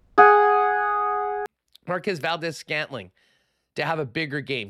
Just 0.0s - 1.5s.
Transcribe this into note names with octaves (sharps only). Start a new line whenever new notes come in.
G#4 F#5